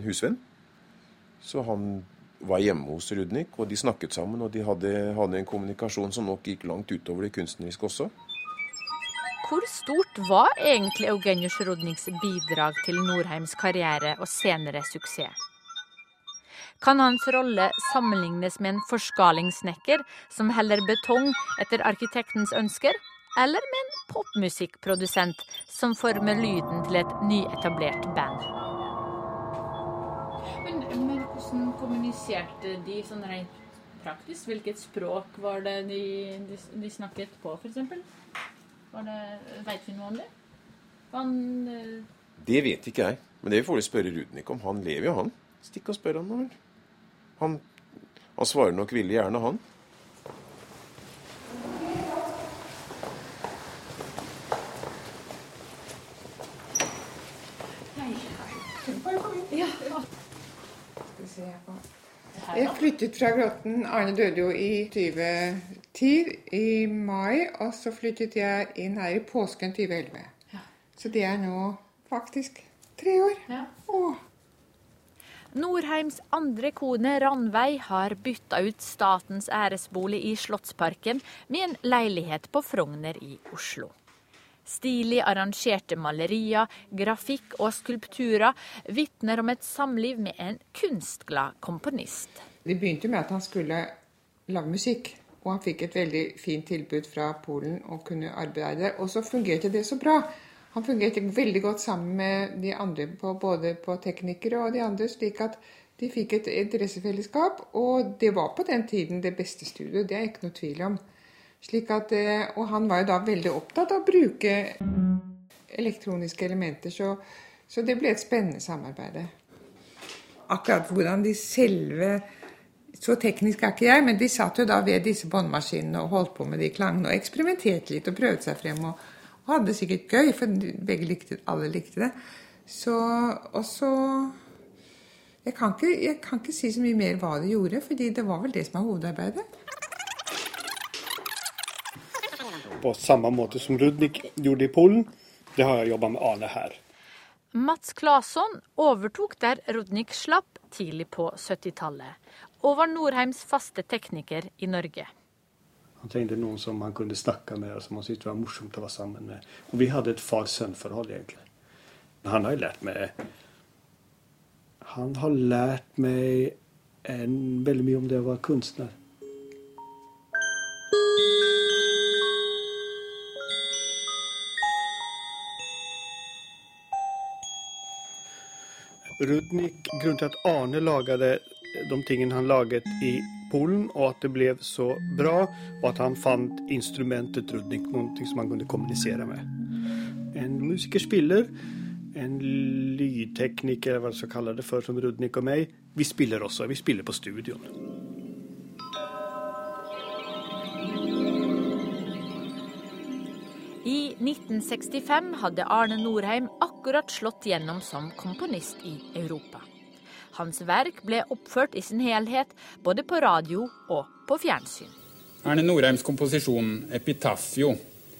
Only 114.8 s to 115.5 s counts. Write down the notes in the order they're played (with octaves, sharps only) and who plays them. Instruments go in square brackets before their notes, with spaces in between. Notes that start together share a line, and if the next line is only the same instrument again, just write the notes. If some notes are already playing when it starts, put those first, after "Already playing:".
[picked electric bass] G3
E2
F#3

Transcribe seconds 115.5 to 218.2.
elektroniske elementer, så, så det ble et spennende samarbeid. Akkurat hvordan de selve Så teknisk er ikke jeg, men de satt jo da ved disse båndmaskinene og holdt på med de klangene og eksperimenterte litt og prøvde seg frem. Og, og hadde det sikkert gøy, for begge likte, alle likte det. Så, og så jeg kan, ikke, jeg kan ikke si så mye mer hva de gjorde, fordi det var vel det som er hovedarbeidet på samme måte som Rudnik gjorde i Polen. Det har jeg jobba med Ane her. Mats Claesson overtok der Rudnik slapp tidlig på 70-tallet, og var Norheims faste tekniker i Norge. Han trengte noen som han kunne snakke med, og som han syntes var morsomt å være sammen med. Og vi hadde et far-sønn-forhold, egentlig. Men han har jo lært meg Han har lært meg en, veldig mye om det å være kunstner. Rudnik, grunnen til at Arne laget de tingene han laget i Polen, og at det ble så bra, og at han fant instrumentet Rudnik, noe som han kunne kommunisere med. En musiker spiller, en lydtekniker, hva så kaller kalle det for, som Rudnik og meg, vi spiller også. Vi spiller på studioen. 1965 hadde Arne Norheim akkurat slått gjennom som komponist i Europa. Hans verk ble oppført i sin helhet, både på radio og på fjernsyn. Erne Norheims komposisjon 'Epitafio'